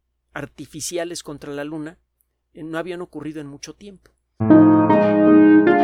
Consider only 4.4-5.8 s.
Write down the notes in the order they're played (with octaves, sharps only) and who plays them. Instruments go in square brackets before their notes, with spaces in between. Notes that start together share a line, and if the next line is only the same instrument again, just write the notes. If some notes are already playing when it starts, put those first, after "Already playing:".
Already playing: [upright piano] A2
[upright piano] F3 [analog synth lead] D#4
[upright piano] G#3 [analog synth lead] D#4
[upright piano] G#3
[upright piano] D4 [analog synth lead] F4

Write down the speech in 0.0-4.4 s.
artificiales contra la Luna eh, no habían ocurrido en mucho tiempo.